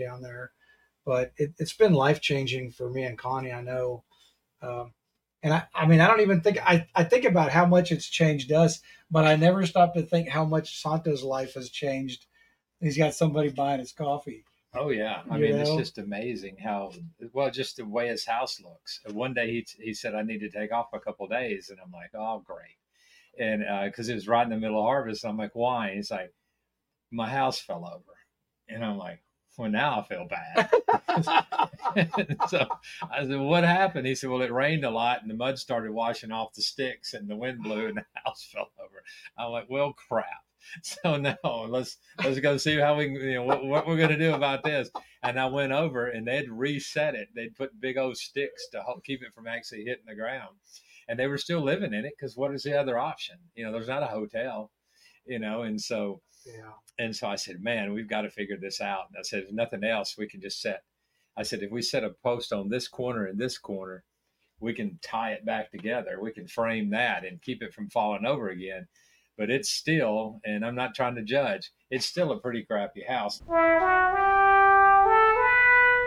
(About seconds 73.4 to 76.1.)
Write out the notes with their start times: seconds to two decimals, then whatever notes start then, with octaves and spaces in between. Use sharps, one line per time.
73.50 E4
73.80 F#4
74.12 G4
75.05 A4
75.36 B4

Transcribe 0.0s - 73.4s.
down there. But it, has been life changing for me and Connie. I know. Um, and I, I mean, I don't even think I, I think about how much it's changed us, but I never stop to think how much Santo's life has changed. He's got somebody buying his coffee. Oh yeah, I You mean know? it's just amazing how well just the way his house looks. One day he he said I need to take off a couple days, and I'm like, oh great, and uh, because it was right in the middle of harvest, I'm like, why? And he's like, my house fell over, and I'm like, well now I feel bad. so I said, what happened? He said, well it rained a lot, and the mud started washing off the sticks, and the wind blew, and the house fell over. I'm like, well crap. So now let's let's go see how we can, you know what, what we're going to do about this. And I went over and they'd reset it. They'd put big old sticks to help keep it from actually hitting the ground. And they were still living in it because what is the other option? You know, there's not a hotel, you know, and so Yeah. and so I said, man, we've got to figure this out. And I said, if nothing else, we can just set. I said, if we set a post on this corner and this corner, we can tie it back together. We can frame that and keep it from falling over again. But it's still, and I'm not trying to judge, it's still a pretty crappy house,